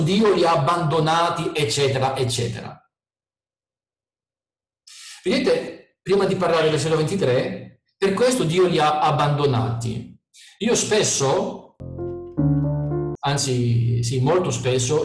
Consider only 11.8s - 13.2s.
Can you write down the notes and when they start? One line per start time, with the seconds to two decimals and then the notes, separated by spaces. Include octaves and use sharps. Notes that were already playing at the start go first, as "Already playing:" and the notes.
Already playing: F1 F2
11.98 F4
12.37 D2 D3 C#4
12.64 D4
12.91 F4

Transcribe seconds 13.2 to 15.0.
anzi sì, molto spesso,